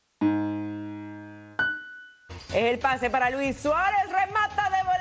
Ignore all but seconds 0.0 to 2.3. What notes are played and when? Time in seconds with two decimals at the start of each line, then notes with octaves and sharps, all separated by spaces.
0.21 G#2
1.59 F#6